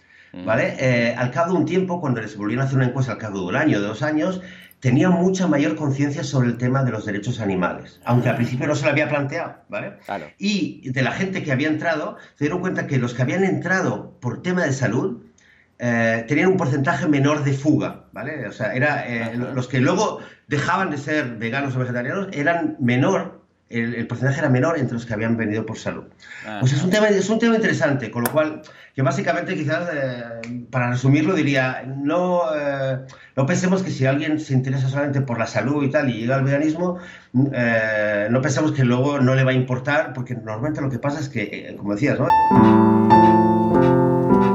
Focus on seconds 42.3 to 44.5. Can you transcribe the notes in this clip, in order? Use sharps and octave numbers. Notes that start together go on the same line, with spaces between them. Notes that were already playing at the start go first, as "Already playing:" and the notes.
Already playing: A5
A2 G3
A2 F3 A5
C3 F3
B2 G3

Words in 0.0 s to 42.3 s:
mm. ¿vale? Eh, al cabo de un tiempo, cuando les volvieron a hacer una encuesta al cabo de un año, de dos años, tenía mucha mayor conciencia sobre el tema de los derechos animales, aunque al principio no se lo había planteado, ¿vale? Y de la gente que había entrado, se dieron cuenta que los que habían entrado por tema de salud, eh, tenían un porcentaje menor de fuga, ¿vale? O sea, era, eh, los que luego dejaban de ser veganos o vegetarianos eran menor, el, porcentaje era menor entre los que habían venido por salud. Pues es un, tema, es un tema interesante, con lo cual, que básicamente quizás, eh, para resumirlo, diría, no, no pensemos que si alguien se interesa solamente por la salud y tal y llega al veganismo, no pensemos que luego no le va a importar, porque normalmente lo que pasa es que, como decías, ¿no?